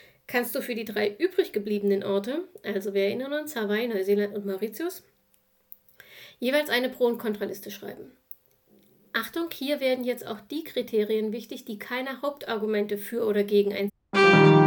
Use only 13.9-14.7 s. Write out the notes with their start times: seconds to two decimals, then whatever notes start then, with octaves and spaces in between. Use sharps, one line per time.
14.13 G3 G4
14.24 F3
14.33 D#3 G3